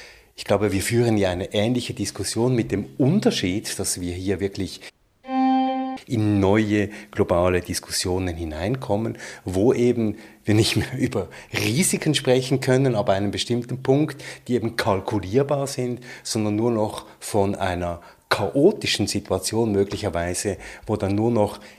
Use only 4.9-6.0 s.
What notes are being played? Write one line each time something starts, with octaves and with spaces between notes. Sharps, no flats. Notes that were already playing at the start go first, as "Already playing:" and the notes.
C4